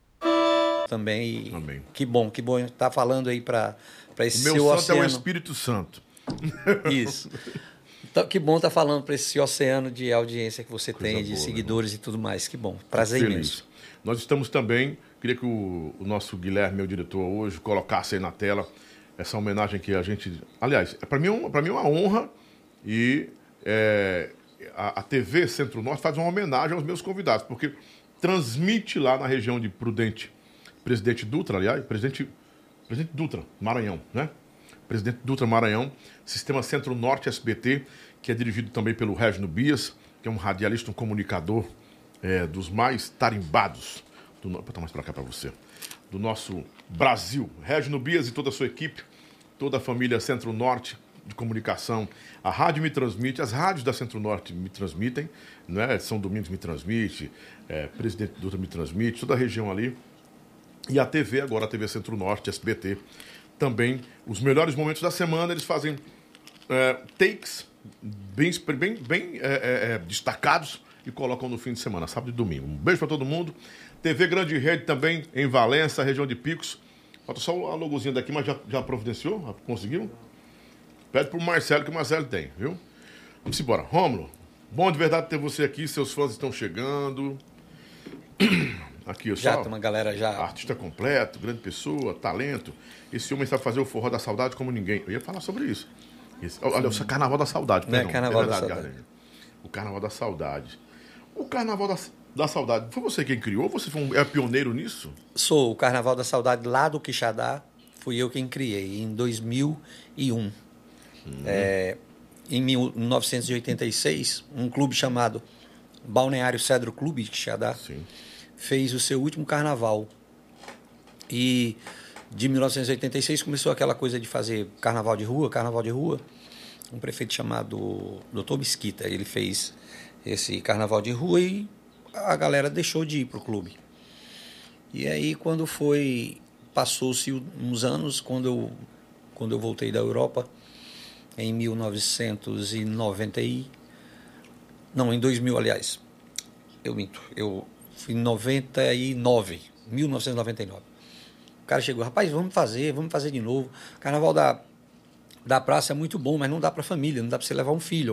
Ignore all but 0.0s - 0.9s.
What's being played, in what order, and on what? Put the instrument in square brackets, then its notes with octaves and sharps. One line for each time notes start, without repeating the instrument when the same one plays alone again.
[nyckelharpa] E4 D5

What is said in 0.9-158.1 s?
também. E Amém. Que bom, que bom estar falando aí para esse O meu seu santo oceano. é o Espírito Santo. Isso. Então, que bom estar falando para esse oceano de audiência que você Coisa tem, de boa, seguidores e tudo mais. Que bom. Prazer Feliz. imenso. Nós estamos também, queria que o, o nosso Guilherme, meu diretor, hoje, colocasse aí na tela essa homenagem que a gente. Aliás, para mim, é um- pra mim é uma honra e é, a, a TV Centro-Norte faz uma homenagem aos meus convidados, porque transmite lá na região de Prudente, Presidente Dutra, aliás, Presidente, Presidente Dutra, Maranhão, né? Presidente Dutra Maranhão, Sistema Centro-Norte SBT, que é dirigido também pelo Regino Bias, que é um radialista, um comunicador é, dos mais tarimbados. Do, vou botar mais para cá para você. Do nosso Brasil. Regino Bias e toda a sua equipe, toda a família Centro-Norte de comunicação. A rádio me transmite, as rádios da Centro-Norte me transmitem, né? São Domingos me transmite, é, Presidente Dutra me transmite, toda a região ali. E a TV, agora a TV Centro-Norte, SBT, também. Os melhores momentos da semana, eles fazem é, takes bem, bem, bem é, é, é, destacados e colocam no fim de semana, sábado e domingo. Um beijo para todo mundo. TV Grande Rede também em Valença, região de Picos. Falta só a logozinha daqui, mas já, já providenciou? Conseguiu? Pede pro Marcelo, que o Marcelo tem, viu? Vamos embora. Rômulo, bom de verdade ter você aqui. Seus fãs estão chegando. Aqui, eu Já só. tem uma galera já. Artista completo, grande pessoa, talento. Esse homem sabe fazer o forró da saudade como ninguém. Eu ia falar sobre isso. Esse- olha, o Carnaval da Saudade, Não é perdão. Carnaval da verdade, Saudade. Gardênio. O Carnaval da Saudade. O Carnaval da, da Saudade, foi você quem criou? Você foi um, é pioneiro nisso? Sou o Carnaval da Saudade lá do Quixadá. fui eu quem criei, em 2001. É, em 1986, um clube chamado Balneário Cedro Clube de Quixadá Sim. Fez o seu último carnaval. E de 1986 começou aquela coisa de fazer carnaval de rua, carnaval de rua. Um prefeito chamado Dr. Mesquita, ele fez esse carnaval de rua e a galera deixou de ir para o clube. E aí quando foi passou-se uns anos quando eu quando eu voltei da Europa em 1990 e não, em 2000, aliás. Eu minto. Eu em 99, 1999. O cara chegou, rapaz, vamos fazer, vamos fazer de novo. Carnaval da, da praça é muito bom, mas não dá para família, não dá para você levar um filho,